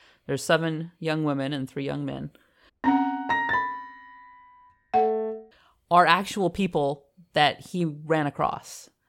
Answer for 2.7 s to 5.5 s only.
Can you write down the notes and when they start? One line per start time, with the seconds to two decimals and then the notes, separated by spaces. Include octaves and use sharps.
2.84 C4 C#4 F#5 A#5
3.29 A#5 A#6
3.49 B5 A6
4.94 A3 F#5